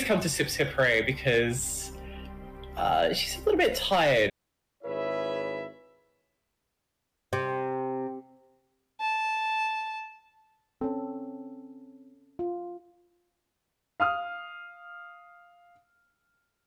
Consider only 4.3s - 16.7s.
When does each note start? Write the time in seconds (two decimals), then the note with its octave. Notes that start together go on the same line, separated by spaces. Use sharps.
4.83 G#1 E4 G#4 B4 C#5 E5
7.33 C3
9.00 A5
10.81 C4 C#4 A4
12.39 F4
14.00 F5 D#6 F6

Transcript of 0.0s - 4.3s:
come to Sip Sip Hooray because uh, she's a little bit tired